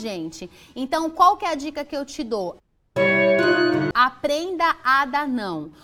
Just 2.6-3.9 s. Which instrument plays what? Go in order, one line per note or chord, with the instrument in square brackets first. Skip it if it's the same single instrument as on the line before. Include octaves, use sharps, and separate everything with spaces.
[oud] G3 E4 [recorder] C#5
[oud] D#4 F4 [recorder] F#6
[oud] G2 D3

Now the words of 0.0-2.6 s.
gente. Então, qual que é a dica que eu te dou?